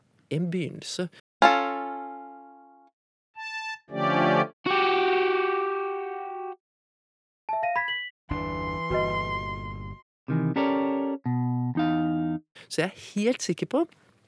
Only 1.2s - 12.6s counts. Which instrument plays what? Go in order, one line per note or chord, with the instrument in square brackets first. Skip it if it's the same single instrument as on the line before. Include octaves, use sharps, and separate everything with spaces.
[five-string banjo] C#4 F4 A4
[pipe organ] A5
D3 F3 A3 C#4 G4 D5
[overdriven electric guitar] F#4 G4
[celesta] E5 A5
F5 A#6 D#7
B5 G#6 B6
B6 F#7
[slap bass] G1 E2 D4 [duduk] E3 [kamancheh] C6
[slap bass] G1 A#2 [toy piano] F#4 B4 D#5
[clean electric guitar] C3 D#3 E3
C#4 G4 A4 A#4 C#5 D5
B2
E2 D#4 F5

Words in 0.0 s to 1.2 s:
en begynnelse.